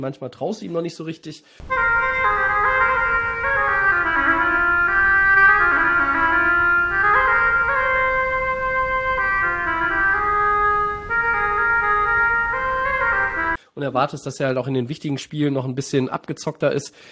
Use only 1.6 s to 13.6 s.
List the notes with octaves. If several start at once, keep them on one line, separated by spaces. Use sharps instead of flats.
C5
A#4
C5
C5
G#4
G4
G#4
C5
A#4
C5
A#4
C#5
G#4
G4
G4
F4
E4
C#4
E4
F4
G4
G4
G#4
F4
C#4
E4
F4
C#4
E4
F4
G4
G#4
C5
A#4
A#4
C#5
C5
G4
F4
E4
F4
G4
G#4
A#4
A#4
G#4
A#4
G#4
A#4
A#4
A#4
C5
C#5
C5
A#4
G4
E4